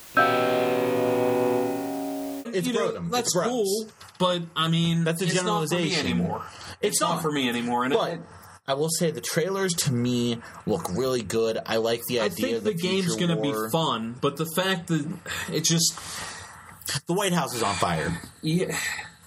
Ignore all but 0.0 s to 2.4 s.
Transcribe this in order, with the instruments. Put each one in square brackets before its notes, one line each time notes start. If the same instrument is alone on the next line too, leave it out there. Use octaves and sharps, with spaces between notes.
[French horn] B2 [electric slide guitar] C#4 G4 [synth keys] D#5 F5 F#5 [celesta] E6 G6